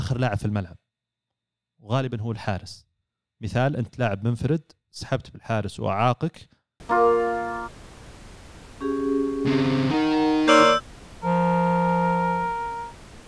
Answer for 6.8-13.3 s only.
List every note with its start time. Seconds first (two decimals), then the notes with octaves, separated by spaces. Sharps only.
6.89 A#3 F4
8.81 C#4 G4 G#4
9.45 C#3 C4
9.90 D#3 D#4 A#4 F#5 A#5
10.48 A#3 C#5 D5 C6 E6 G6
11.23 F3 A#4